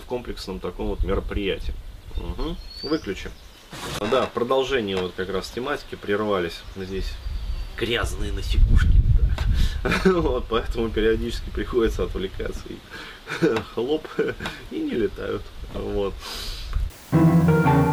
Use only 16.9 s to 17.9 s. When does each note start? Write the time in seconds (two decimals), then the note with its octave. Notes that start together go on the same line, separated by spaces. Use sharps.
17.12 F2 D#3 E3
17.48 A#4
17.64 E2 C#3 G5 A5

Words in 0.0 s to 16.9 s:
комплексном таком вот мероприятии. Мгм. Выключим. А, Да, продолжение вот как раз тематики прервались здесь грязные насекушки. да. Вот, поэтому периодически приходится отвлекаться и хлоп и не летают. Вот.